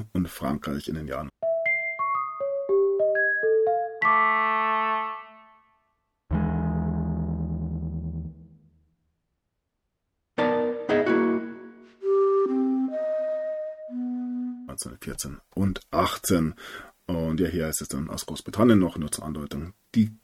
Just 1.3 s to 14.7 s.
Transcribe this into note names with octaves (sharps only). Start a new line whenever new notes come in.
E5
C7
C#6
D#6
C#5
G4
D#5
G#6
A4
F5
A3 D6 B6
D#2 E3 G#3
B3 D#4 A#4 D5 A5
B3 D#4 G#4 D#5 E5
A#3 E4 F#4
G4
C4
D#5
B3